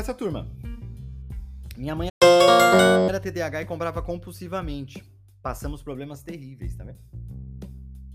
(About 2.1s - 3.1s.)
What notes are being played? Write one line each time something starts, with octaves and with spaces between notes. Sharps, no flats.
F3 C5
C#5
A#3
F5
F#2
F#5